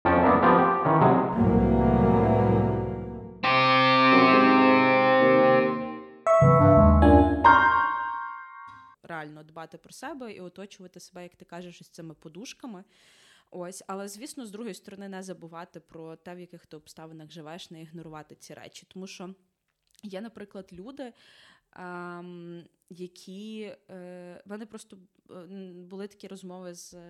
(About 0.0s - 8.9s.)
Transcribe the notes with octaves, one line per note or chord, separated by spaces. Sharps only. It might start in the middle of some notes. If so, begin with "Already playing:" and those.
F2 F3 C#4 G5 A5
A#3 B3 D4 A#4 E5
F3 B3 C4 G4
G4
D#3 E3 C#4
C3 F#3 G#3
C2 A2 E3 F#3 A3 A#3
C4 G4
F#2
G#2
D#2
E5 C#6
C#3 E3 F#3 B3
G2
D#2 G#3
F#2 D4 F4 G#5
A#5 C6 C#6 F6 G6